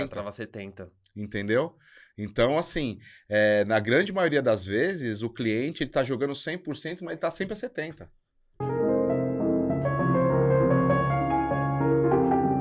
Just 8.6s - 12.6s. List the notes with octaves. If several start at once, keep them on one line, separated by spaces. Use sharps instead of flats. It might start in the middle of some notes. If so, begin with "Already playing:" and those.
Already playing: F1 G#4
A#4
F2 E3 G#3
C5
F1 E5
F2 E3 G#3
C#2 E5
C#5
C3 F3 C#5
C5
C#2 A#4
C5
C3 F3
C#5
C#2 C#5
F5
C#3 E3
G#5
C#2 C#5
C#3 E3 A#4
F4
F2 G4
G4
C#3 G3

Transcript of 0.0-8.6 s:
Já trava 70. Entendeu? Então, assim, é, na grande maioria das vezes, o cliente ele tá jogando 100%, mas ele tá sempre a 70%.